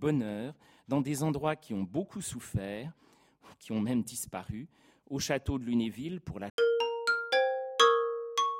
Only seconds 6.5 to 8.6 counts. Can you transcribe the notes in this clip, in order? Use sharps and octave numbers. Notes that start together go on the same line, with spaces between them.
A#4
A#5
F6
C5 G5 G#6
A#4 C#6 D#6 E6 G#6
C#6